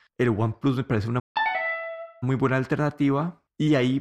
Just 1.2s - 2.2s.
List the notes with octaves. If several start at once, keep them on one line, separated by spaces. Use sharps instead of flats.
A5
F#5
E5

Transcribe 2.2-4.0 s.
muy buena alternativa. Y ahí